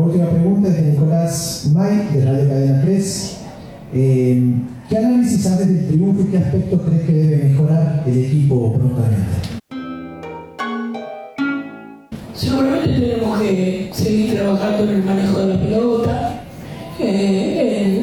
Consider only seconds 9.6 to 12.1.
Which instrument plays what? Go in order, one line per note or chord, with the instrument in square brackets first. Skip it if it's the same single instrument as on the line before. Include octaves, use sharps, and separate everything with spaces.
[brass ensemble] E2 G2 [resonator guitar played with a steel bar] C4
[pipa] A#4
[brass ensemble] A#3 A4 [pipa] G#4 F#5 C#6
[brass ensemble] B4 D#5 E5 [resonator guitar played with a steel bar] G5
[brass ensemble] A1 A2 [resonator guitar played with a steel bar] C#4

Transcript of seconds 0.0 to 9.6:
última pregunta es de Nicolás May, de Radio Cadena 3. Eh, ¿Qué análisis haces del triunfo y qué aspectos crees que debe mejorar el equipo prontamente?